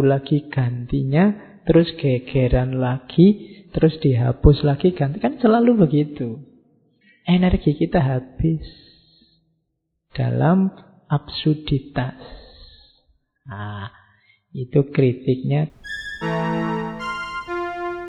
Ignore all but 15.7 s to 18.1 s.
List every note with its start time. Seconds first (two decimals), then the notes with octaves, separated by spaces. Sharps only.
15.83 G#6 A6
16.21 E3 A3 A#5
16.99 C6 F6
17.47 F4